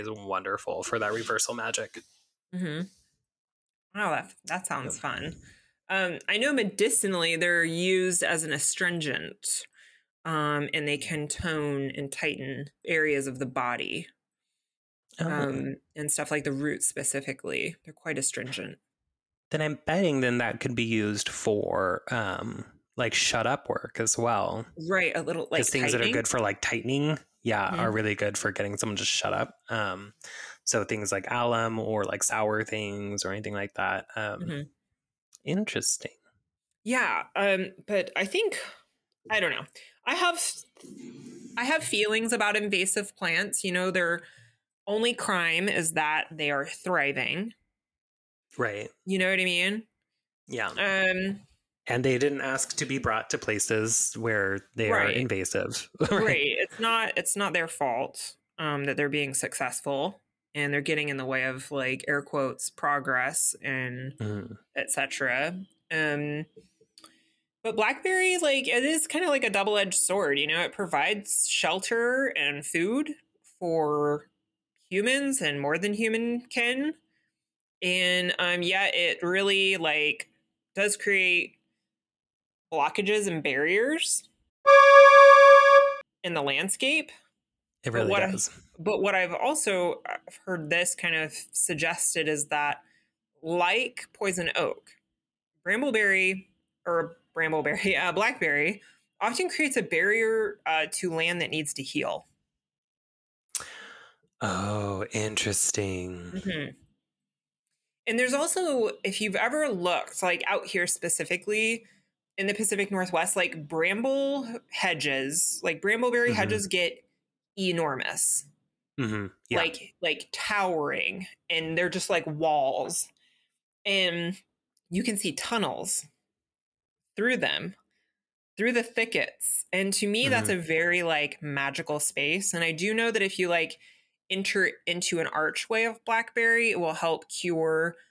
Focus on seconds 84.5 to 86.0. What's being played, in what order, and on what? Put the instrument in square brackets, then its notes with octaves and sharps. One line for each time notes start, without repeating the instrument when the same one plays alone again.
[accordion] C#5 D6